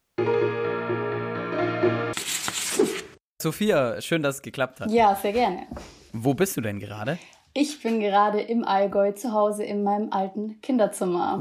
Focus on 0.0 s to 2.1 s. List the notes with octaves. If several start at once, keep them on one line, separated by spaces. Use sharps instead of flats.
A#2 G#4
A#4
G#4
A#2
A#1
A#2
A#1
A#1
D#4
A#1 F4
A#2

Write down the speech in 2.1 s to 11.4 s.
Sophia, schön, dass es geklappt hat. Ja, sehr gerne. Wo bist du denn gerade? Ich bin gerade im Allgäu zu Hause in meinem alten Kinderzimmer.